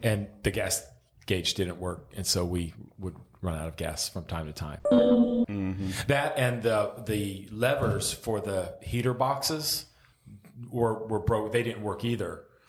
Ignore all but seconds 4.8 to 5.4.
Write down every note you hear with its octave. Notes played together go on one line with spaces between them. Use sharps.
D5
B3
A#3